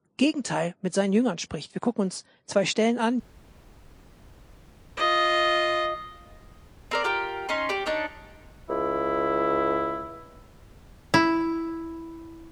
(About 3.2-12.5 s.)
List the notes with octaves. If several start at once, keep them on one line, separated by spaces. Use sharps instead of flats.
F4 D#5
C4 A#4 D5
F4 G4 A#4 G5
C#4 D#4 C6
G4 D5
D4 D#4 C#5
C#2 E4
E4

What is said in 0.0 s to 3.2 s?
Gegenteil mit seinen Jüngern spricht. Wir gucken uns zwei Stellen an.